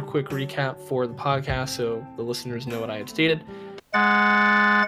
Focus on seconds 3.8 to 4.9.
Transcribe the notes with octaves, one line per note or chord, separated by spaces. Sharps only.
G#3 F#5 A6